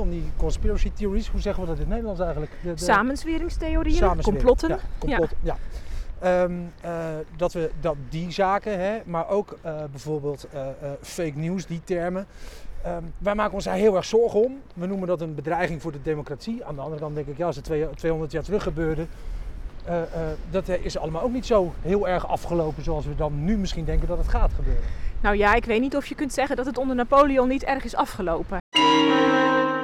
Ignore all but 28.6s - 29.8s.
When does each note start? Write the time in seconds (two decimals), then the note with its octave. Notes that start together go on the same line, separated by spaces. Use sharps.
28.75 D#3 C#4 A#4 B5 C7 F7
29.08 C4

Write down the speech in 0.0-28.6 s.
Om die conspiracy theories, hoe zeggen we dat in het Nederlands eigenlijk? De, de... Samenzweringstheorieën, complotten. Ja, complot, ja. ja. Um, uh, dat we dat die zaken, hè, maar ook uh, bijvoorbeeld uh, fake news, die termen. Um, wij maken ons daar heel erg zorgen om. We noemen dat een bedreiging voor de democratie. Aan de andere kant denk ik, ja, als het 200 jaar terug gebeurde, uh, uh, dat is allemaal ook niet zo heel erg afgelopen zoals we dan nu misschien denken dat het gaat gebeuren. Nou ja, ik weet niet of je kunt zeggen dat het onder Napoleon niet erg is afgelopen.